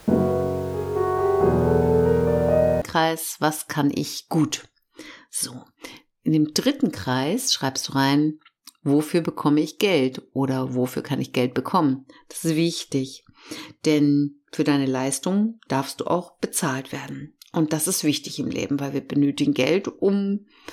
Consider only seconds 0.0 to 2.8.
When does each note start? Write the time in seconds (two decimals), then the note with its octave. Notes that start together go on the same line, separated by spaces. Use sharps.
0.08 F#2 C#3 F#3 B4
0.73 G#4
0.96 F#4
1.18 G4
1.40 E2 B2 F#3 G#4
1.61 A4
1.83 A4
2.05 A#4
2.27 D5
2.48 D#5